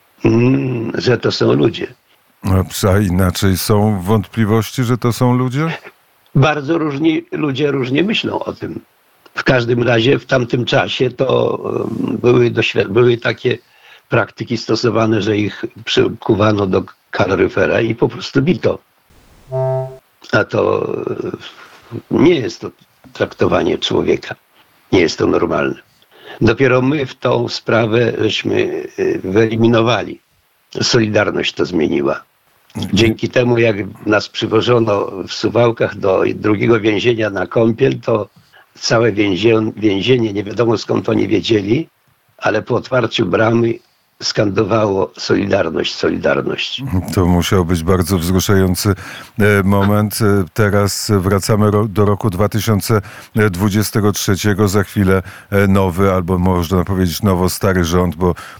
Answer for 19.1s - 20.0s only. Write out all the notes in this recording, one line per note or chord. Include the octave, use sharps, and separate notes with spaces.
C3